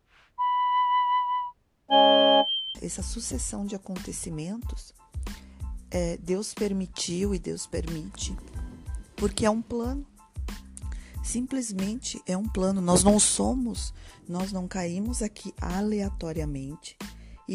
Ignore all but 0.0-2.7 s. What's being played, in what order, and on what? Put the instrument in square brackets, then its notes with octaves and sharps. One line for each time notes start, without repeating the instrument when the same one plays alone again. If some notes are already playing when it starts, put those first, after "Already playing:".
[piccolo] B5
[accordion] G#3 C#4 G#5 [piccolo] G7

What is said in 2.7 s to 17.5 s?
essa sucessão de acontecimentos, é, Deus permitiu e Deus permite, porque é um plano. Simplesmente é um plano. Nós não somos, nós não caímos aqui aleatoriamente e